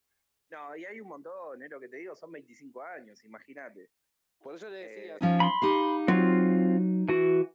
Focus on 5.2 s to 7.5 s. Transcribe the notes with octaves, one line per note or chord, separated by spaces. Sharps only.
F3 C#4 D#4
B5 C6
D#4 G4 F5
F#3 C4 F4
E3 F#4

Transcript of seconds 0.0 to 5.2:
No, y hay un montón, es lo que te digo, son 25 años, imagínate. Por eso le decía, Eh.